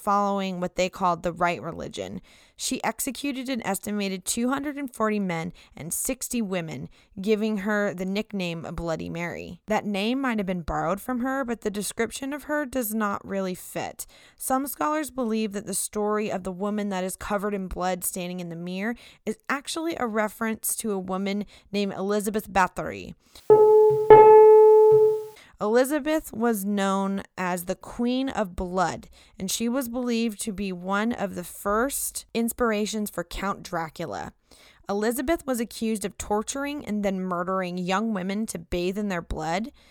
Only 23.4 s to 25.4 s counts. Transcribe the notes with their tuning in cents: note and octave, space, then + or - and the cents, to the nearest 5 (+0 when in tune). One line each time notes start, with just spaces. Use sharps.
A4 -40
A4 -30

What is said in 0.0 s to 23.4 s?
following what they called the right religion. She executed an estimated 240 men and 60 women, giving her the nickname Bloody Mary. That name might have been borrowed from her, but the description of her does not really fit. Some scholars believe that the story of the woman that is covered in blood standing in the mirror is actually a reference to a woman named Elizabeth Bathory.